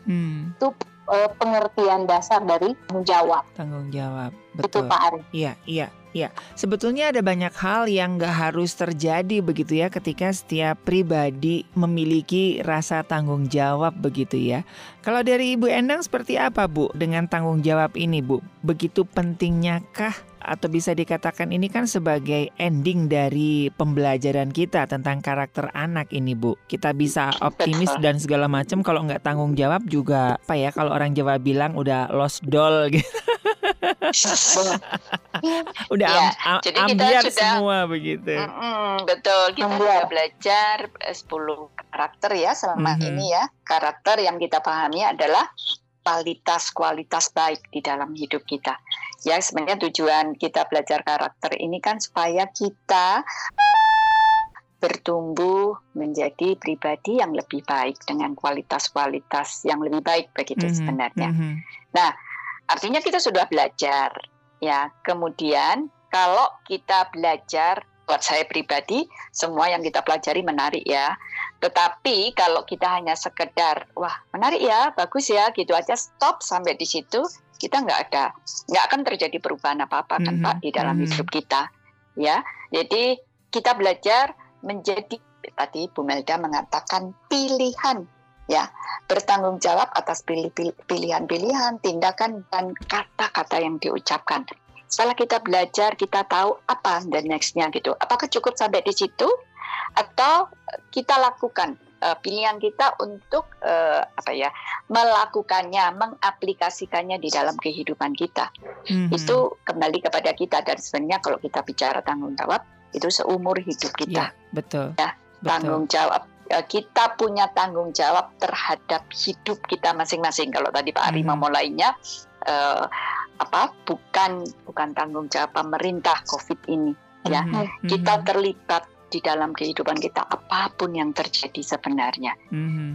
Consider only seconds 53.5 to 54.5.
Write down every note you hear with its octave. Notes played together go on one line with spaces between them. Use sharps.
G#5
A5